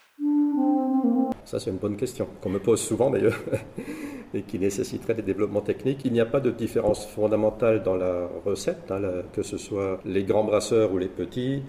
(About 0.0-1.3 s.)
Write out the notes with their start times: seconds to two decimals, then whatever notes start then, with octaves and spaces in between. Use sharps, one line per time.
0.19 D4
0.56 C4
0.91 C4
1.04 A#3
1.15 C4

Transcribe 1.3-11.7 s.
Ça, c'est une bonne question, qu'on me pose souvent d'ailleurs. et qui nécessiterait des développements techniques. Il n'y a pas de différence fondamentale dans la recette, hein, que ce soit les grands brasseurs ou les petits.